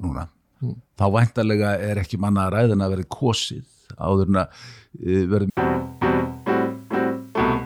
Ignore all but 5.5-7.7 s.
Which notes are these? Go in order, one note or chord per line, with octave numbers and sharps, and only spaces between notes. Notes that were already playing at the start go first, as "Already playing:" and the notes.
E2 B2 G3 C4 F#4
E2 B2 G3 C4 F#4
A2 G3 C4 F#4
A2 G3 C4 F#4
C2 B2 A3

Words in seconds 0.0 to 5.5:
núna. Þá væntalega er ekki manna að ræðina að verði kosið áður en að uh, verði